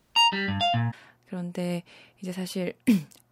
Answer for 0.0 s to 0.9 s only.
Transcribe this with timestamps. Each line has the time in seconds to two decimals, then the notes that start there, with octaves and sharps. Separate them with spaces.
0.16 A#5
0.33 G3
0.48 G2
0.61 F5
0.74 A#2